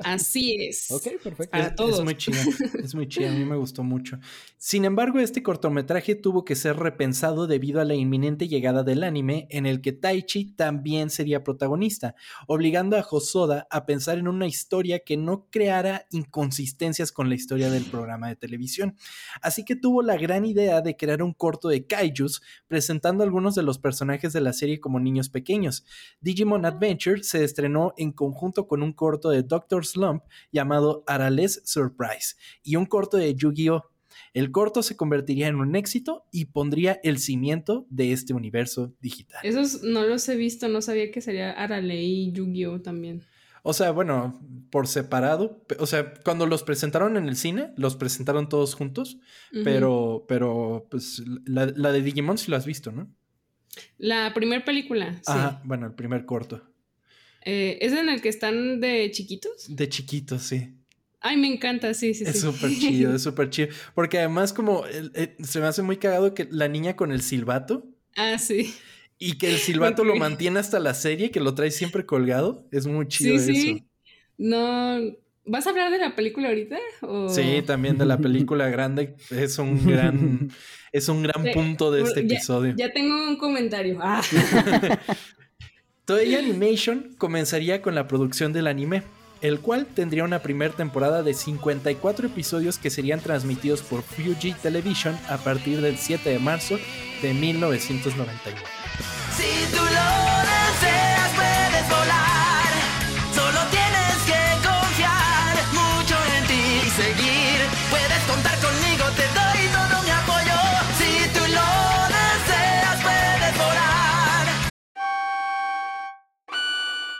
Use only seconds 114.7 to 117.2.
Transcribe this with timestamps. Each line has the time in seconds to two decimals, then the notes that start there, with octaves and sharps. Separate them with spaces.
114.97 G5 C#6
116.50 D6 F#6